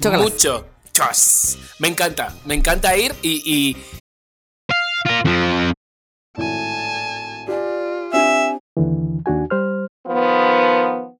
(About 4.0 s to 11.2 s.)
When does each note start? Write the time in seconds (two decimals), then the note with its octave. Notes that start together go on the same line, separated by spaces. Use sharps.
4.71 F5
5.05 F4 A#4
5.25 F2 F3
6.37 G#1 A2 G#5 A5
7.48 F4 G4 D5 G#5
8.13 C4 D4 G4 E5 G#5
8.77 D#2 D3 E3
9.26 D#2 D4 F#4 G#5
9.50 G3 C5 F6
10.07 D#3 F3 B3